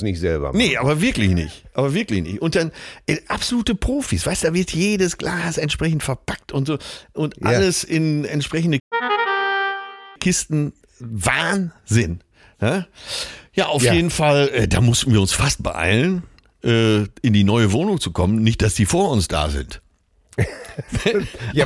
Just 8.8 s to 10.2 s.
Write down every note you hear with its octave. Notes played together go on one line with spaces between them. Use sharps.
A#4
B3
G#4
A#4
G4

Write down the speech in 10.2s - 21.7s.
Kisten. Wahnsinn. Ja, ja auf Ja. jeden Fall, äh, da mussten wir uns fast beeilen, äh, in die neue Wohnung zu kommen. Nicht, dass die vor uns da sind. Ja,